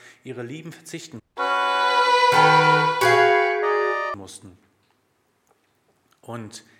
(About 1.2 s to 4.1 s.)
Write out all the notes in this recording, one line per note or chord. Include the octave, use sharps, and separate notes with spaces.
C#4 F#4 B4
D#3 F#4 A4 G5 F6
F#4 G#4 F5 G5 B5 C#6
D5 D#5 A#5